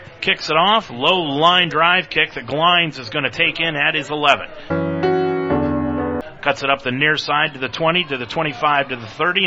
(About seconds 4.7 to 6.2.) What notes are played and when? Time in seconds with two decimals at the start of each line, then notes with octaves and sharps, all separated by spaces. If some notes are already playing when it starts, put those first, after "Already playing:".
Already playing: F#2 E3 C#4
5.03 F#4
5.50 E2 D3 D4
5.98 B3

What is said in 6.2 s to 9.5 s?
Cuts it up the near side to the 20, to the 25, to the 30,